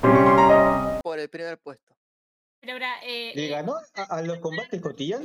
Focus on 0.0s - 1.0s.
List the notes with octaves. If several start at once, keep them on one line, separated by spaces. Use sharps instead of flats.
C3 G3 C#4 C6
C#6
C6
A#5
D#5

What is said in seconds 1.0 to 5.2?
por el primer puesto. Pero ahora, eh, ¿Le eh, ganó a, a los combates cotidianos?